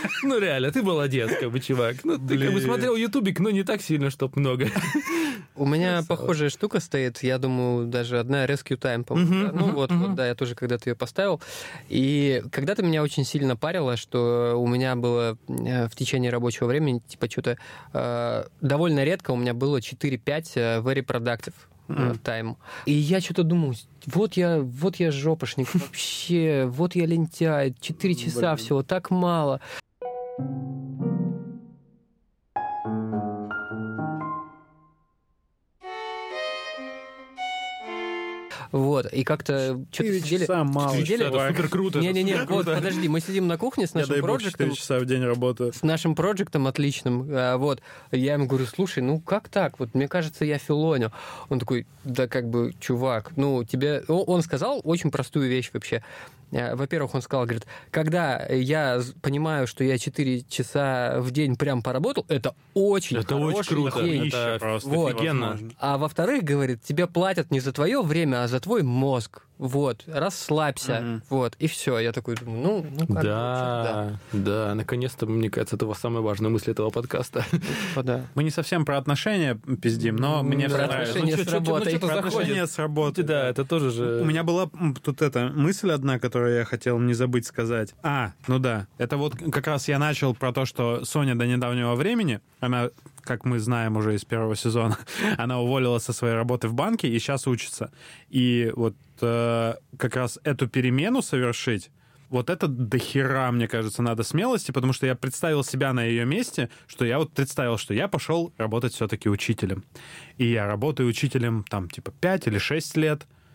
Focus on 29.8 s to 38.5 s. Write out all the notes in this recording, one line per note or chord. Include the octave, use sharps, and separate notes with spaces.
B4 F#5
A#2 C#3 C4
C#3 F3 G3 A#3 B3 A#4
G#5
A2
G#2
F6
A2
D#3
C6
F#4 A4
C5 D#5
C4
F#5
A3 F4